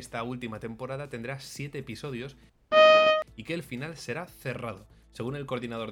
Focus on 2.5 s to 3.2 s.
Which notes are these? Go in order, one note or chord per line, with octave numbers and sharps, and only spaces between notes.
D#5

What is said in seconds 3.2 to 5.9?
y que el final será cerrado. Según el coordinador